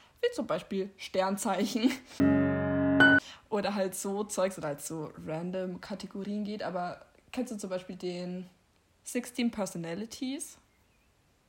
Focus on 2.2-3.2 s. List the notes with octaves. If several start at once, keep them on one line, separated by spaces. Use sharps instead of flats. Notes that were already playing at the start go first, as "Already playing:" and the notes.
Already playing: F#2 C#3 G#3
F#6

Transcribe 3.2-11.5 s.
oder halt so Zeugs oder halt so random Kategorien geht. Aber kennst du zum Beispiel den 16 Personalities.